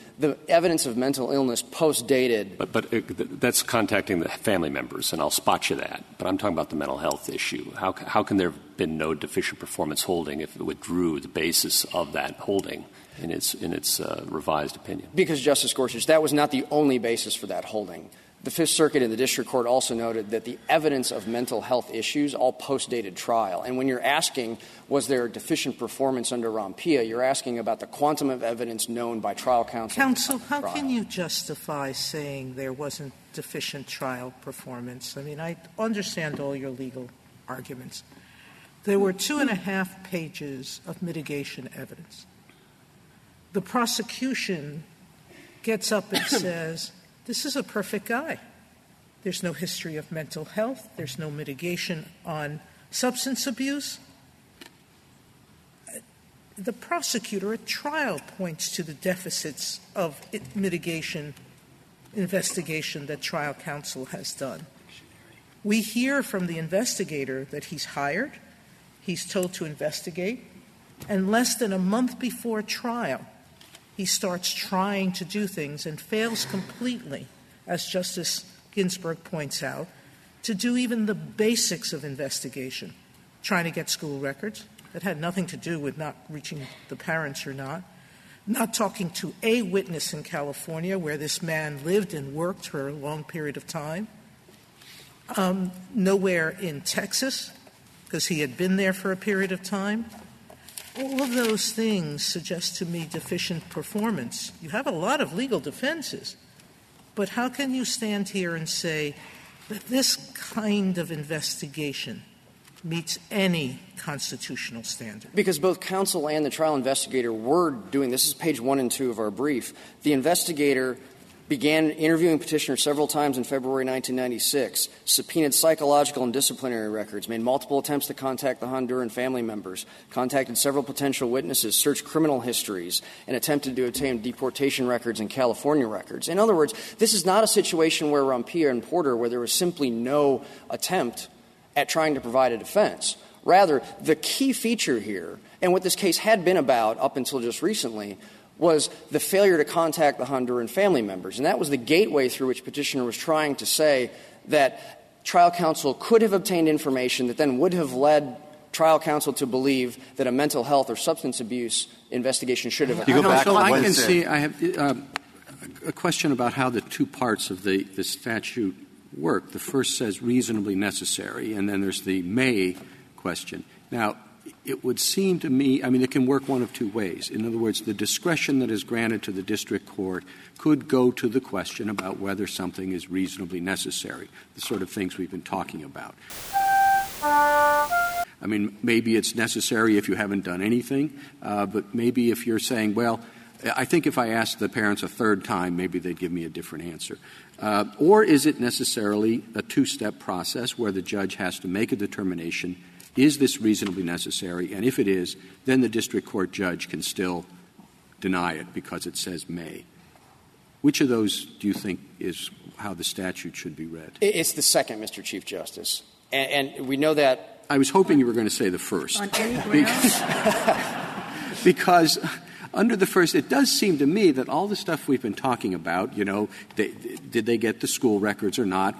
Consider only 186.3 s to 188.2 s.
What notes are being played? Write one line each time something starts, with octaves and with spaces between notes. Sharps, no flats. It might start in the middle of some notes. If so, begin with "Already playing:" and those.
G5
D4
F5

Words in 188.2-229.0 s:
I mean, maybe it's necessary if you haven't done anything, uh, but maybe if you're saying, well, I think if I asked the parents a third time, maybe they'd give me a different answer. Uh, or is it necessarily a two step process where the judge has to make a determination is this reasonably necessary? And if it is, then the district court judge can still deny it because it says may. Which of those do you think is how the statute should be read? It's the second, Mr. Chief Justice. And, and we know that. I was hoping you were going to say the first. On any grounds? because under the first, it does seem to me that all the stuff we've been talking about, you know, they, did they get the school records or not?